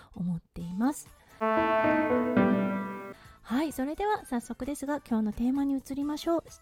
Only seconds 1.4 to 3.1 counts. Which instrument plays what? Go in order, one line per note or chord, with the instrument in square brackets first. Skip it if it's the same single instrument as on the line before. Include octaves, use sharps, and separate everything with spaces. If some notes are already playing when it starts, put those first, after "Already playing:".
Already playing: [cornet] A3
[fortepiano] E4
D#4
B3
G3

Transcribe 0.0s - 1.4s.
思っています